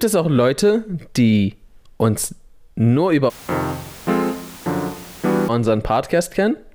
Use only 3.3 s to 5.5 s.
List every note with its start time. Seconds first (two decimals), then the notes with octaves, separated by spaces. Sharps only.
3.49 F2 C3 D#3
4.07 F3 G#3 C4 F4 A4
4.66 F#2 D3 F3
5.23 E3 G3 B3 D4 F#4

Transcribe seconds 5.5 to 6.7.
unseren Podcast kennen